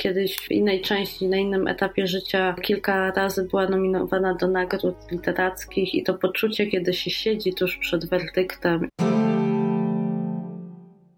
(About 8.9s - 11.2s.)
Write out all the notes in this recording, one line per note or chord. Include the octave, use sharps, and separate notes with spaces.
D3 F3 G3 A3 G4